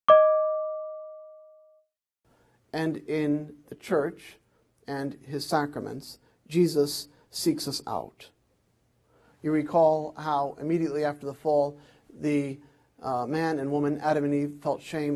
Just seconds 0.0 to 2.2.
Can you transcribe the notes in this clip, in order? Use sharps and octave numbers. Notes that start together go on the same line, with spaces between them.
D#5 D6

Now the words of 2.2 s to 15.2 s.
and in the church and his sacraments, Jesus seeks us out. You recall how immediately after the fall, the uh, man and woman, Adam and Eve, felt shame.